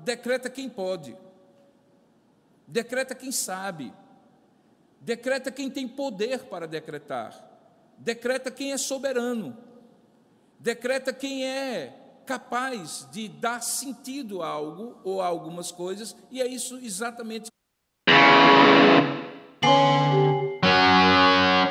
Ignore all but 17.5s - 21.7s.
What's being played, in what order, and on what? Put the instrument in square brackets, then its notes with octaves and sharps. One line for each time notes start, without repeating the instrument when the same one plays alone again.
[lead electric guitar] E2 C#3
[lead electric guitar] D3 C6 [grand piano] B3 C#4 [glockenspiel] G#5 C7 F#7
[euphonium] G4
[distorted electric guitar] F#3 C#4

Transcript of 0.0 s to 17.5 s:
decreta quem pode, decreta quem sabe, decreta quem tem poder para decretar, decreta quem é soberano, decreta quem é capaz de dar sentido a algo ou a algumas coisas, e é isso exatamente